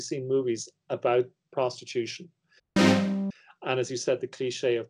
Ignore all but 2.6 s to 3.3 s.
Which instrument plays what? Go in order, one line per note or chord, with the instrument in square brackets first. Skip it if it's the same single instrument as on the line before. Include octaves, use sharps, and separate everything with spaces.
[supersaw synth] G#2 F3 C4 D#4 [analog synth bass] G3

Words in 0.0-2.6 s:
we seen movies about prostitution,